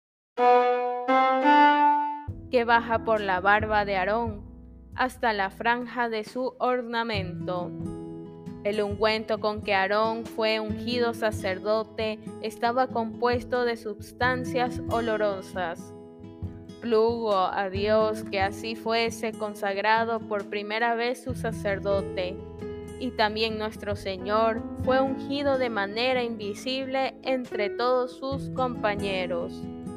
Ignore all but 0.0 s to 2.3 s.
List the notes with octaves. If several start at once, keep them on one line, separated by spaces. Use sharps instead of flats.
B3
C4
D4